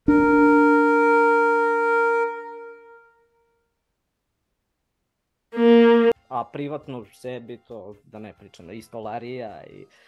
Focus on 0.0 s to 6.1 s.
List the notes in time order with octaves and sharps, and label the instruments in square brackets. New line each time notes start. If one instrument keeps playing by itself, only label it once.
[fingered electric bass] D4 [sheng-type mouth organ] A#4
[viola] A#3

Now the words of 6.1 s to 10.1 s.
a privatno sebi to, da ne pričam, i stolarija i